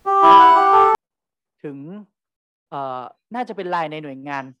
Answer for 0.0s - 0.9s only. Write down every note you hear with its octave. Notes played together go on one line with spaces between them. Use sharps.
G4
E4
F#5
G4
A4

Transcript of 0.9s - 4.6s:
ถึงเอ่อน่าจะเป็นลายในหน่วยงาน